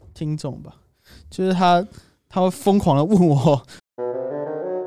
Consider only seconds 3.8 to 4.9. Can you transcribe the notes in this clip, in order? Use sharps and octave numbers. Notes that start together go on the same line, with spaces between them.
B2
C3
D3
D#3
F#3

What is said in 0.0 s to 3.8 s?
听众吧，就是他他会疯狂的问我，